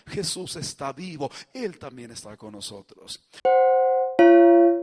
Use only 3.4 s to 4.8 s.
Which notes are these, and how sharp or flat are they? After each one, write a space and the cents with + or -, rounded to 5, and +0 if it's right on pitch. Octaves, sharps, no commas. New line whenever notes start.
C5 +0 F#5 +0
F4 -35 C#5 +0 F5 -40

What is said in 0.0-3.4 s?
Jesús está vivo, Él también está con nosotros.